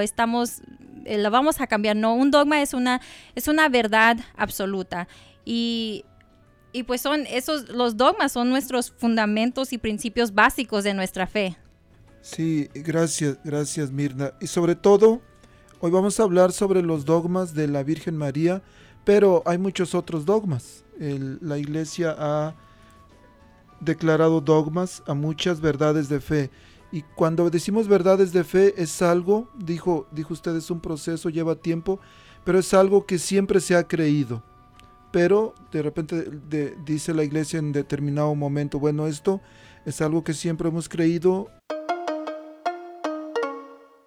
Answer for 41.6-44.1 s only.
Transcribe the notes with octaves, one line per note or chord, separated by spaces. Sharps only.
D#4 D#5
F4 F5
D#4 D#5
D#4 D#5
F4 F5
D#4 D#5
A#4
C#4 C#5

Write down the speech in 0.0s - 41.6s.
estamos, eh, lo vamos a cambiar. No, un dogma es una, es una verdad absoluta. Y y pues son esos, los dogmas son nuestros fundamentos y principios básicos de nuestra fe. Sí, gracias, gracias Mirna. Y sobre todo, hoy vamos a hablar sobre los dogmas de la Virgen María, pero hay muchos otros dogmas. la iglesia ha declarado dogmas a muchas verdades de fe. Y cuando decimos verdades de fe es algo, dijo, dijo usted, es un proceso, lleva tiempo, pero es algo que siempre se ha creído. Pero de repente dice la iglesia en determinado momento, bueno, esto es algo que siempre hemos creído,